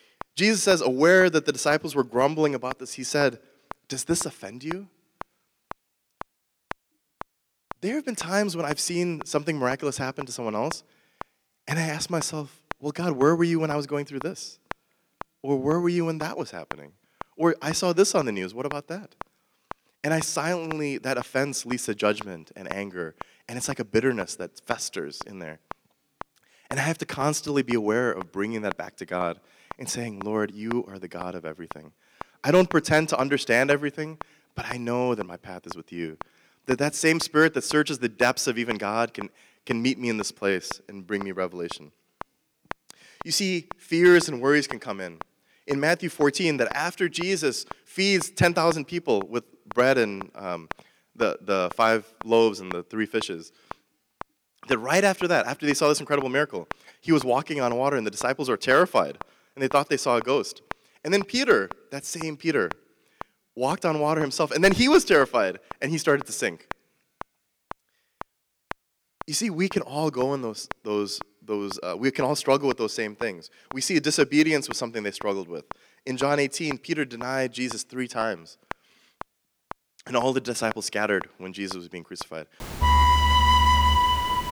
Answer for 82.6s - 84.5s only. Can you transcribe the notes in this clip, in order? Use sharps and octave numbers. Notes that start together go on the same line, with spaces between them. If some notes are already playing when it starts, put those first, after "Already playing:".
D2 B5